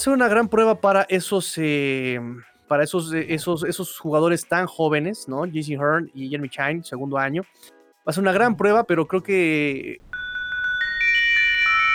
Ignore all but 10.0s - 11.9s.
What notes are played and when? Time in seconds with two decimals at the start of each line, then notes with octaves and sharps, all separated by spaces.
10.13 F#6
10.35 F#6
10.52 F#6
10.64 F#6
10.81 A#6
11.01 D7
11.15 F#7
11.36 A6
11.55 D7
11.66 E6
11.80 C#7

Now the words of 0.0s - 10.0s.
a ser una gran prueba para esos, eh, para esos, eh, esos, esos jugadores tan jóvenes, ¿no? JC Hearn y Jeremy Chine, segundo año. Va a ser una gran prueba, pero creo que